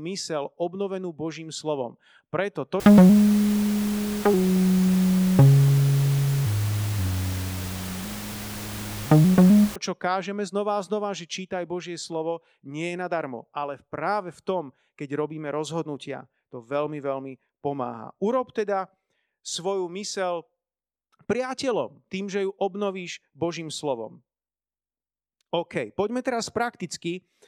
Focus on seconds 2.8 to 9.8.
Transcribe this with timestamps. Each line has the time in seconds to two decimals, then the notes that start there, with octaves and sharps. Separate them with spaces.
2.86 G#3
2.98 F#3
3.09 G#3
4.25 G#3
4.33 F#3
5.39 C#3
6.46 G#2
6.98 F#2
8.04 G#2
9.06 C#3
9.11 D#3
9.24 F#3
9.38 F#3
9.50 G#3